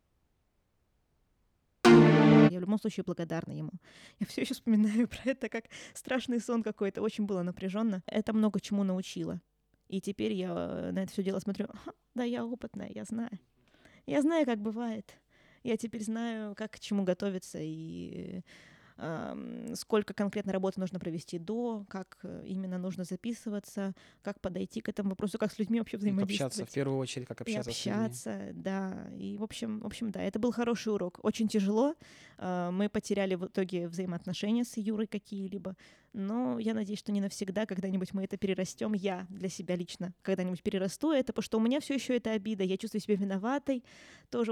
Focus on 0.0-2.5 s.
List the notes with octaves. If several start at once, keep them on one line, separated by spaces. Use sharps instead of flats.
D#3 A3 A#3 D4 F4